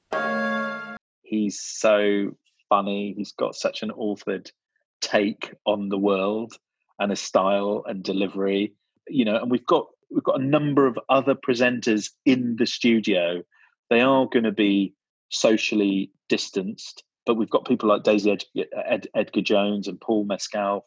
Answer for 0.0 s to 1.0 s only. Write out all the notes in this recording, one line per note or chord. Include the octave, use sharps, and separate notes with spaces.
D#3 A3 C#5 F5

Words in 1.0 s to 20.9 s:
He's so funny. He's got such an authored take on the world and a style and delivery. You know, and we've got we've got a number of other presenters in the studio. They are going to be socially distanced, but we've got people like Daisy Ed- Ed- Edgar Jones and Paul Mescal